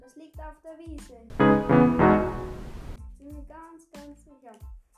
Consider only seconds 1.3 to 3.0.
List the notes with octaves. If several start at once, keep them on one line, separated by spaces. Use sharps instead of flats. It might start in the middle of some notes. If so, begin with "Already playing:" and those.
C#3 G#3 D#4 G#4 B4
C#3 E3 B3
E2 B2 G#3 D#4 F#4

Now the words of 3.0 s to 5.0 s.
Ich bin mir ganz, ganz sicher.